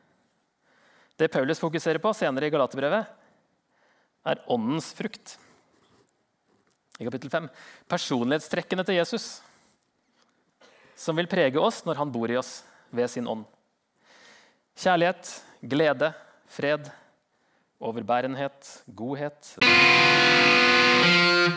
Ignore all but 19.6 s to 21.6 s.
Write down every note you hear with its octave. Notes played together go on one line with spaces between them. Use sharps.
B3 F4
F3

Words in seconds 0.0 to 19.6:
Det Paulus fokuserer på senere i Galaterbrevet, er åndens frukt. I kapittel 5. Personlighetstrekkene til Jesus, som vil prege oss når han bor i oss ved sin ånd. Kjærlighet, glede, fred, overbærenhet, godhet,